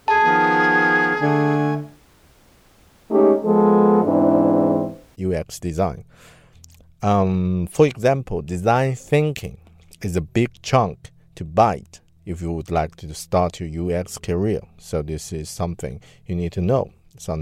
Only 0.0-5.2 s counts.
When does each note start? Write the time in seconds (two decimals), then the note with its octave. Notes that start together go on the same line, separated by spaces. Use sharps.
0.08 F#2 G#4 A4 A5
0.23 D#3 F3 B3
1.22 D3 A3 G#5
3.11 G#3 A3 C#4 D#4 G4
3.44 F3 G#3 B3 A4
4.05 E2 G#2 E3 C4 D4